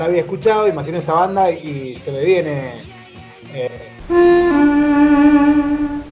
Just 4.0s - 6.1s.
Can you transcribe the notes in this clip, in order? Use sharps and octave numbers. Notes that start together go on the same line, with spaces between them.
F4
D4